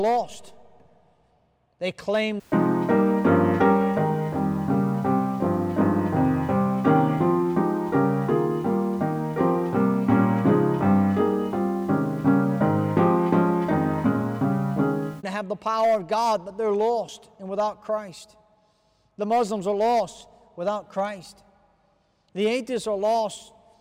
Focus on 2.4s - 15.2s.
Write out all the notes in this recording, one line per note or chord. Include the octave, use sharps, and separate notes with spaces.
C3 F3 G#3 D#4
G3 A#3 D#4 A#4
G2 F3 A#3 C#4
G3 C#4 G4 A#4
D#3 G#3 D#4 A#4
F2 D#3 G3
C#3 G3 A#3
C3 G3 C4 G4
G2 F3 C4
G2 F3 G#3 D#4
F2 C3 D#3
C3 G3 C4
C3 D#3 A#3 C#4 G4
F3 C4 F4
F3 G#3 D#4 G4
C#3 G3 C#4 G4 A#4
D#3 A#3 F4 G#4
G3 A#3 F4
D#3 A#3 D#4
F3 C4 G4 A#4
C3 G3 A#3
A#2 G3 C#4
C#3 F3 G#3 D#4 G#4
G2 G3 C4
G3 A#3 D#4 G#4
G3 C4 F4
C3 D#3 G#3 C#4 G4
C#3 G3 A#3 C#4
G#2 D#3 G#3 D#4
F3 G#3 C4 G4
F3 G#3 C#4
F2 D#3 G#3 D#4
A#2 G#3 C#4
C#3 G3 C#4
D#3 G#3 C#4 G#4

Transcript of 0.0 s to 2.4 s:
lost. They claim